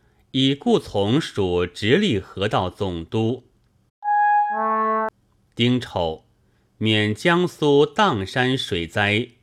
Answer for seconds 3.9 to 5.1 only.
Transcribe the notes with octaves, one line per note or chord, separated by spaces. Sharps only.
G#5
A3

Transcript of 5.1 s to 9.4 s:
丁丑，免江苏砀山水灾